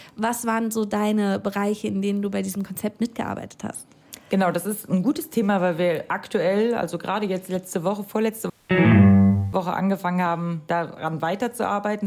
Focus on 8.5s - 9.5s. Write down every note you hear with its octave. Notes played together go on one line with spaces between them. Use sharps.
F#3
E3
A2
G2